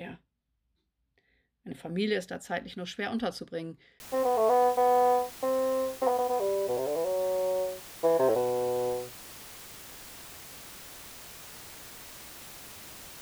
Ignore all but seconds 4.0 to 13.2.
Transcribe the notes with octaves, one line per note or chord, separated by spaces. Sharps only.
C4
B3
A3
B3
B3
C4
C4
B3
B3
B3
G3
B2
C3
D3
E3
F#3
E3
C3
A2
B2